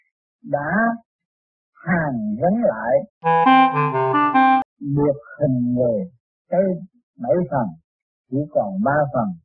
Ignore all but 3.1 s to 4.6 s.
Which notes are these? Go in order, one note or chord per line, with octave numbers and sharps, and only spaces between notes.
E3
C4
D3
C3
D4
C4